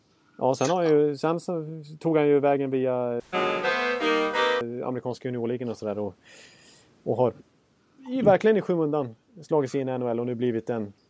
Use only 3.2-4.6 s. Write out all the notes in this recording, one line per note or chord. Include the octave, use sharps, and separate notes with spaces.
B2 D3 D#3 F3 F#3 G#3
A3 B3 C5
G3 A#3 D#4
A#3 C4 D#4 G4 B4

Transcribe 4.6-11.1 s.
amerikanska juniorligan och sådär. Och, och har i, verkligen i skymundan slagit sig in i NHL och nu blivit en,